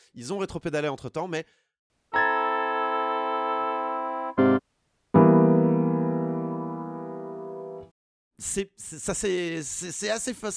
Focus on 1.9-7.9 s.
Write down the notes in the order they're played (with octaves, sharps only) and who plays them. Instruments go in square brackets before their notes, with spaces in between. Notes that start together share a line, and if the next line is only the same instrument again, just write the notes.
[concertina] C4 E4 [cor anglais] A4 [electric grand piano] A#5 G#6 A6
[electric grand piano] G#2 [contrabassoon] C3 [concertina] D5 F5 C6
[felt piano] E3 G3 A#3 B3